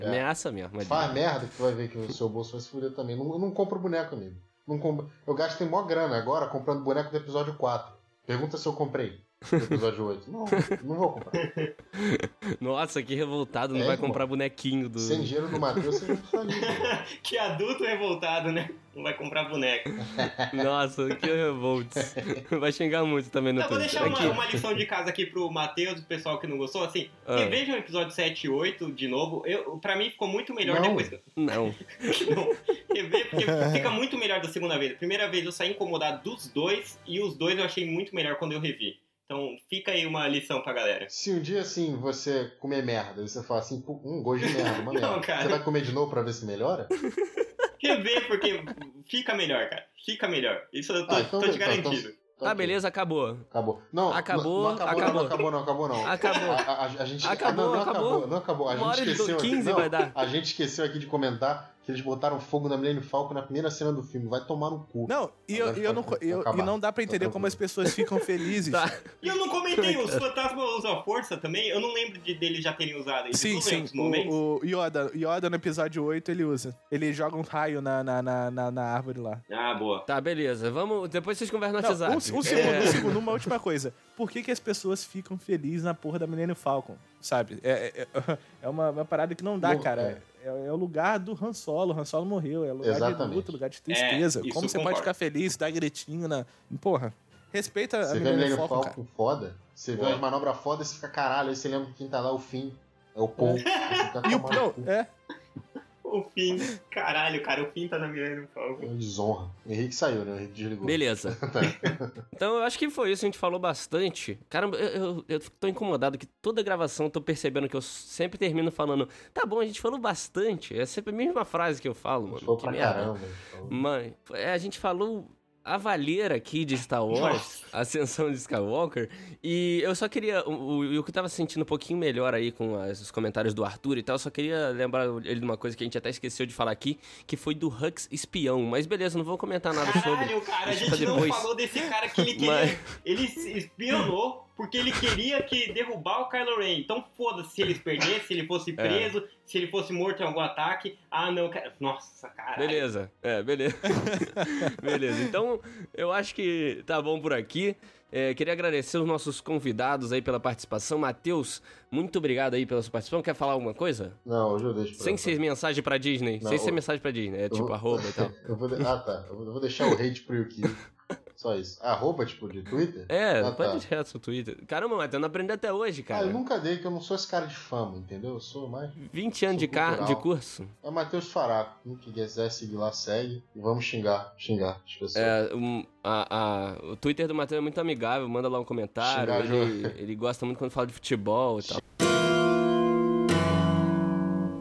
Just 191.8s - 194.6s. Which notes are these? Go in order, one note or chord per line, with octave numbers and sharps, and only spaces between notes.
E3 A#3 F4
F#2 E3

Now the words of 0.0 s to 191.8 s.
É. Ameaça mesmo. Faz merda que tu vai ver que o seu bolso vai se fuder também. Não, não compro boneco, amigo. Não. Eu gastei mó grana agora comprando boneco do episódio 4. Pergunta se eu comprei episódio 8. Não, não vou comprar. Nossa, que revoltado. Não É, vai irmão. comprar bonequinho do. Sem dinheiro do Matheus, você não. Que adulto revoltado, né? Não vai comprar boneco. Nossa, que revoltos. Vai xingar muito também no Então, vou Twitter. deixar uma, uma lição de casa aqui pro Matheus, o pessoal que não gostou. Assim, Ah. revejam o episódio 7 e 8 de novo. Eu, pra mim ficou muito melhor Não. depois que Não. Não, rever, porque fica muito melhor da segunda vez. A primeira vez eu saí incomodado dos dois, e os dois eu achei muito melhor quando eu revi. Então fica aí uma lição pra galera. Se um dia assim você comer merda e você fala assim, "Pô, um gosto de merda, uma Não, merda. cara. Você vai comer de novo pra ver se melhora? Rever, porque fica melhor, cara. Fica melhor. Isso eu tô, Ah, então tô te beleza, garantido. Então, Ah, ok. beleza, acabou. Acabou. Não, Acabou, não, não acabou, acabou. Não, acabou, não, acabou, não. Acabou. A, a- a gente, Acabou, não, não acabou. Não acabou. A gente hora esqueceu do- aqui- 15 não, vai dar. A gente esqueceu aqui de comentar que eles botaram fogo na Millennium Falcon na primeira cena do filme. Vai tomar no cu. Não, e, eu, e eu não, eu, e não dá pra entender como as pessoas ficam felizes. tá. E eu não comentei, os fantasmas usam a força também? Eu não lembro de dele já terem usado isso. Sim, sim. O, o Yoda, Yoda no episódio 8 ele usa. Ele joga um raio na, na, na, na, na árvore lá. Ah, boa. Tá, beleza. Vamos. Depois vocês conversam no WhatsApp. Um, um segundo, é. um segundo, uma última coisa. Por que, que as pessoas ficam felizes na porra da Millennium Falcon? Sabe? É, é, é uma, uma parada que não dá, cara. É. é. é, o lugar do Han Solo. O Han Solo morreu. É lugar Exatamente. de luto, lugar de tristeza. É, Como você concordo. pode ficar feliz, dar gritinho na. Porra. Respeita você a Millennium Falcon, Falcon foda. Você vê as manobras foda e você fica caralho. Aí você lembra que quem tá lá o fim. É o Paul. e o Paul, é. O fim, caralho, cara, o fim tá na Millennium Falcon. Uma desonra. O Henrique saiu, né? O Henrique desligou. Beleza. Tá. então eu acho que foi isso, a gente falou bastante. Caramba, eu, eu, eu tô incomodado que toda gravação eu tô percebendo que eu sempre termino falando, tá bom, a gente falou bastante. É sempre a mesma frase que eu falo, mano. Falou pra merda. caramba. Mãe, é, a gente falou a valheira aqui de Star Wars, a Ascensão de Skywalker, e eu só queria, o, o, eu tava sentindo um pouquinho melhor aí com as, os comentários do Arthur e tal, só queria lembrar ele de uma coisa que a gente até esqueceu de falar aqui, que foi do Hux espião, mas beleza, não vou comentar nada Caralho, sobre. Caralho, cara, a gente não falou desse cara que ele queria, mas... ele espionou porque ele queria que derrubar o Kylo Ren. Então foda-se se eles perdessem, se ele fosse é. preso, é. se ele fosse morto em algum ataque. Ah, não, cara. Nossa, cara. Beleza. É, beleza. beleza. Então, eu acho que tá bom por aqui. É, queria agradecer os nossos convidados aí pela participação. Matheus, muito obrigado aí pela sua participação. Quer falar alguma coisa? Não, hoje eu deixo. Sem ser mensagem pra Disney. Não, Sem ser mensagem pra Disney. É tipo vou... arroba e tal. eu vou de... Ah, tá. Eu vou deixar o hate pro Yuki. Só isso. Arroba, tipo, de Twitter? É, ah, pode tá. deixar seu Twitter. Caramba, mas eu não aprendi até hoje, cara. Ah, eu nunca dei, que eu não sou esse cara de fama, entendeu? Eu sou mais. 20 anos de, car de curso. É o Matheus Fará. Quem quiser seguir lá, segue. E vamos xingar, xingar as pessoas. É, um, a, a, o Twitter do Matheus é muito amigável, manda lá um comentário. Ele, ele, gosta muito quando fala de futebol e tal.